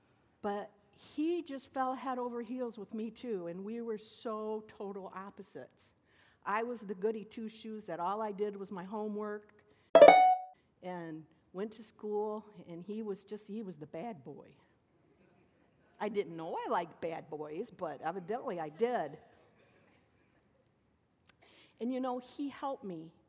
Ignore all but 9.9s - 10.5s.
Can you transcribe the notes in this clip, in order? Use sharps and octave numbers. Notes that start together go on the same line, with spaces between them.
E5
D5
F#5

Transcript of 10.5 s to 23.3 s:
and went to school, and he was just, he was the bad boy. I didn't know I liked bad boys, but evidently I did. And you know, he helped me.